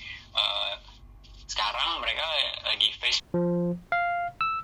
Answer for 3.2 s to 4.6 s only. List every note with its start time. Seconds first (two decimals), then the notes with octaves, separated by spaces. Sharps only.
3.34 F3
3.92 F5
4.41 E6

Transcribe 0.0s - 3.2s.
uh, sekarang mereka lagi phase